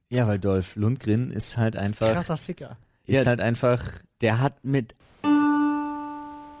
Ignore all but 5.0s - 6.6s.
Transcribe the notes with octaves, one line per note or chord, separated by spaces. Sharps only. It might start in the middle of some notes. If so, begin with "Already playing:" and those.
D4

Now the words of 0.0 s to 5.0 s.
Ja, weil Dolph Lundgren ist halt einfach, Krasser Ficker. ist Ja. halt einfach Der hat mit